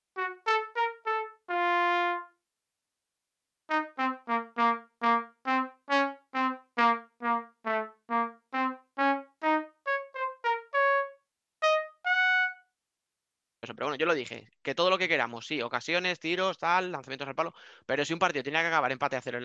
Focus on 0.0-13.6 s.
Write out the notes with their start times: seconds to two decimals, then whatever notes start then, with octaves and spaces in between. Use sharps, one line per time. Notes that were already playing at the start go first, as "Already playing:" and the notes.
0.17 F#4
0.47 A4
0.76 A#4
1.06 A4
1.50 F4
3.70 D#4
3.99 C4
4.28 A#3
4.57 A#3
5.02 A#3
5.46 C4
5.90 C#4
6.34 C4
6.78 A#3
7.23 A#3
7.65 A3
8.10 A#3
8.53 C4
8.98 C#4
9.43 D#4
9.87 C#5
10.15 C5
10.44 A#4
10.74 C#5
11.62 D#5
12.06 F#5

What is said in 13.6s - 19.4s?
eso, pero bueno, yo lo dije, que todo lo que queramos, sí, ocasiones, tiros, tal, lanzamientos al palo, pero si un partido tenía que acabar empate a cero en